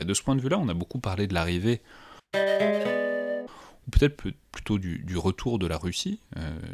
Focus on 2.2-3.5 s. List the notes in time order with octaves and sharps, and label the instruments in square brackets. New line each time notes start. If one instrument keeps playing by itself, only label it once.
[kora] G3 [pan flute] D#5
[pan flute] D#5
[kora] G#3 [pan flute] E5
[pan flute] D#5
C#5
[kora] B3 [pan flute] D5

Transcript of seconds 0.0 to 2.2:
Et de ce point de vue-là, on a beaucoup parlé de l'arrivée